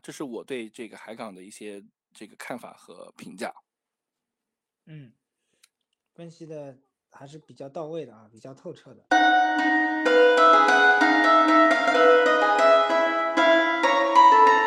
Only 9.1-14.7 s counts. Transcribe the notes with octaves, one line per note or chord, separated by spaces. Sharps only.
D#4 F#5
D#4
B4 F5
E5
G#4
F#5
D#4 F5
E5
D#4 E5
F5
F5
B4 E5
D#5
G#4
E5
E4 E5
E4 F5
C#5 A#5
B5
A4
A#5